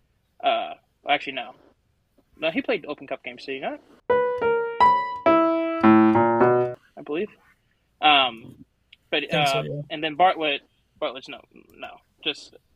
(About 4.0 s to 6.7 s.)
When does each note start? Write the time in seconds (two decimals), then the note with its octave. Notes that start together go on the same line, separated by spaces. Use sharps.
4.10 B4
4.42 A#4
4.80 B5
5.26 E4
5.83 A2
6.15 A#2
6.40 B2